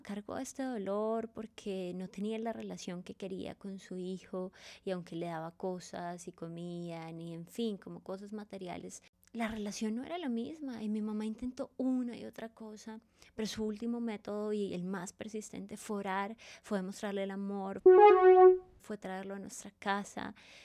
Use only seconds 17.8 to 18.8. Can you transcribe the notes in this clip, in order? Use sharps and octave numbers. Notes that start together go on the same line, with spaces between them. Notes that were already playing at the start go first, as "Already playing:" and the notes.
F#4
G#4
F#4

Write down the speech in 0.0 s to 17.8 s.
cargó este dolor porque no tenía la relación que quería con su hijo y aunque le daba cosas y comían y en fin, como cosas materiales, la relación no era la misma y mi mamá intentó una y otra cosa, pero su último método y el más persistente fue orar, fue mostrarle el amor,